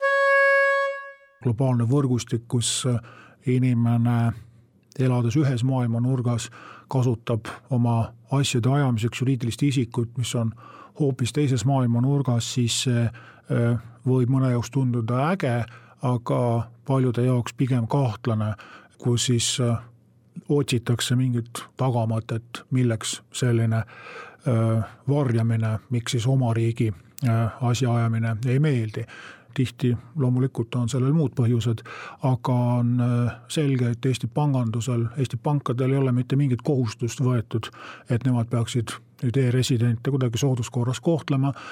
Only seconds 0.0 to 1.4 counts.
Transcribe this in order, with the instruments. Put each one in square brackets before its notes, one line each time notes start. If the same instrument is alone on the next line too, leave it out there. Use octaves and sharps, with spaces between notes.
[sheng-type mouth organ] C#5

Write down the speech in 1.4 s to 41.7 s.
globaalne võrgustik, kus inimene elades ühes maailmanurgas, kasutab oma asjade ajamiseks juriidilist isikut, mis on hoopis teises maailmanurgas, siis see võib mõne jaoks tunduda äge, aga paljude jaoks pigem kahtlane, kus siis otsitakse mingit tagamõtet, milleks selline varjamine, miks siis oma riigi asjaajamine ei meeldi tihti loomulikult on sellel muud põhjused, aga on selge, et Eesti pangandusel, Eesti pankadel ei ole mitte mingit kohustust võetud, et nemad peaksid nüüd e-residente kuidagi sooduskorras kohtlema.